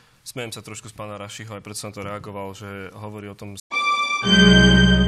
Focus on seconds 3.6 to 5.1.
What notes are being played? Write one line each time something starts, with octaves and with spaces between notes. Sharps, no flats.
D6
C2 F#3 G#3 G6